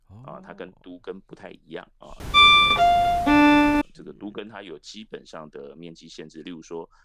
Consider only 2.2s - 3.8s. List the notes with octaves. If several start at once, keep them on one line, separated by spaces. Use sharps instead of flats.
D6
F5
D4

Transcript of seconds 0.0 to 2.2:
啊，它跟都跟不太一样啊。